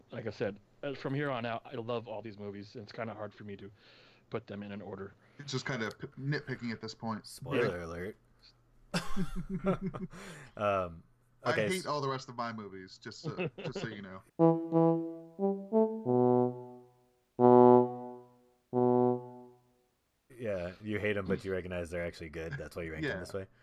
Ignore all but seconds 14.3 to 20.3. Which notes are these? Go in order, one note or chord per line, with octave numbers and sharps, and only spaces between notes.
E3
E3
G3
A3
B2
B2
B2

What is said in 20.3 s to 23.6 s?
yeah, you hate them, but you recognize they're actually good. That's why you rank them this way.